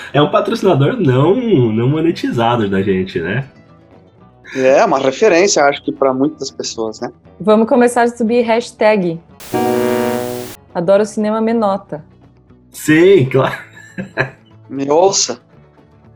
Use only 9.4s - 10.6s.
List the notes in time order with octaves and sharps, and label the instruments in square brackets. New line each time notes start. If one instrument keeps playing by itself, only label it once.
[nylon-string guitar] G#2 D#4 F#4 [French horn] B2 [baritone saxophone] A#3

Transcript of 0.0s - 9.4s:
É um patrocinador não não monetizado da gente, né? É uma referência, acho que para muitas pessoas, né? Vamos começar a subir hashtag